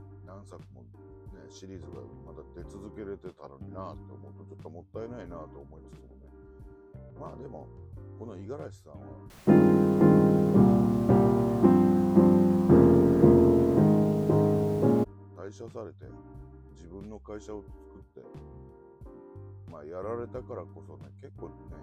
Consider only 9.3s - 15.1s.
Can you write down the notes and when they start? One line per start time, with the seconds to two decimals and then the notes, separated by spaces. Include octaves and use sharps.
9.47 G2 D#3 G#3 C4 F4
10.01 G2 D#3 G#3 C4 F4
10.54 C2 A#2 G3
11.08 C2 A#2 G3
11.62 G2 F3 C4
12.15 G2 F3 C4
12.69 F1 F2 C#3 F3 A#3
13.22 F1 F2 C#3 F3 A#3
13.76 G#2 D#3 G#3
14.29 G#2 D#3 G#3
14.82 A#2 G#3 C#4